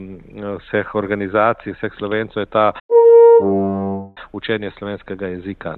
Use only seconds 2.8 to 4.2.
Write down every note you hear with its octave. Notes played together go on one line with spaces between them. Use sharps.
A#4
G2